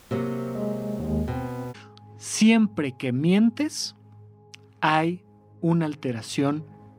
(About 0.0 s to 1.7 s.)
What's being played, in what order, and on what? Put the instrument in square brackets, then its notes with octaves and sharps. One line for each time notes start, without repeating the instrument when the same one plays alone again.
[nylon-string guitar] C3 F#3 A#3
[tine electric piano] G#3
D#2 G#3
[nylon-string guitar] B2 [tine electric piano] C4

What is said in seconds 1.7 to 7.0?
Siempre que mientes, hay una alteración